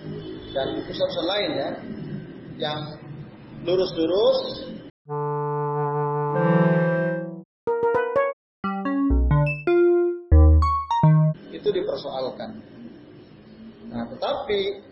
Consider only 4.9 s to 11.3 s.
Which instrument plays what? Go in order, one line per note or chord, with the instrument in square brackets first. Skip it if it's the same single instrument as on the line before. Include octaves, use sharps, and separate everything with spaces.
[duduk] D3
[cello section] E3 F#3 [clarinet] C5
[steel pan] A#4
A#4
B4
C#5
[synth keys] G3
C#4
B1
D3
E7
F4
D#2
C#6
A#5
D#3